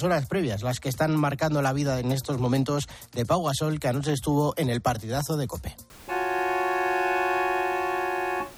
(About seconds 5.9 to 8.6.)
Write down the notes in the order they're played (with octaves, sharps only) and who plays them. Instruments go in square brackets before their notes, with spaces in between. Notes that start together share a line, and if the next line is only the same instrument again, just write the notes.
[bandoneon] F4 F#4 C#5 G#5 A5